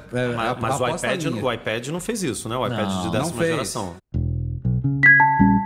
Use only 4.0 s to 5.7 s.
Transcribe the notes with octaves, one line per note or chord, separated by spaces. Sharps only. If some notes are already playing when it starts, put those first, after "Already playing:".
E1
B1
C#3
G#6 B6
A5
A#1 G3 C#4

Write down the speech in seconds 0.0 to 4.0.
é Mas, a- mas o, iPad, minha. o iPad não fez isso, né? O iPad Não, de não décima fez. geração.